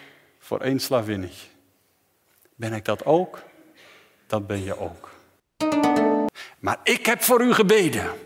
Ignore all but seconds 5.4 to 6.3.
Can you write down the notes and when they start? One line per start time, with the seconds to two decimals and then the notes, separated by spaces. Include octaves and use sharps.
5.60 D#4
5.72 D4
5.83 B3
5.96 A3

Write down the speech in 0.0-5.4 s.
voor één slavinnig. Ben ik dat ook? Dat ben je ook.